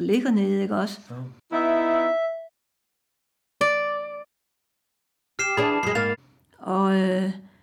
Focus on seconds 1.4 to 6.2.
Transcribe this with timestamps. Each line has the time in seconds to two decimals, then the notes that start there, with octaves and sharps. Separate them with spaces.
1.52 B3 D#4 E4 E5
3.61 D5
5.39 G4 F6 C7 E7
5.57 E3 D4 G#4 B5
5.83 F#2 G#3 C7
5.95 G#2 A#3 F5 A6 F7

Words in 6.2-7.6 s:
Og øh,